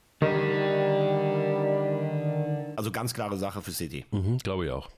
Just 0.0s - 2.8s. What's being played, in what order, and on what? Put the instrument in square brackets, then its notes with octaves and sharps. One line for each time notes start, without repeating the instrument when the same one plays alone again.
[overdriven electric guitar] D3 [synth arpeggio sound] D#3 [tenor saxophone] G3